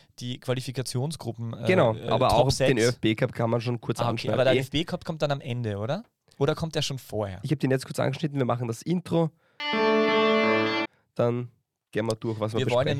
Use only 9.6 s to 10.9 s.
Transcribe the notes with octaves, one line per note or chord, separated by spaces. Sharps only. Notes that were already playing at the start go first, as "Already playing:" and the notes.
Already playing: D4
A3
A3 D4
A2
D4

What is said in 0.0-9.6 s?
die Qualifikationsgruppen äh, genau, äh, aber Top auch den? ÖFB Cup kann man schon kurz Ah, okay. anschneiden. Aber der Eh, ÖFB Cup kommt dann am Ende, oder? Oder kommt der schon vorher? Ich habe den jetzt kurz angeschnitten, wir machen das Intro,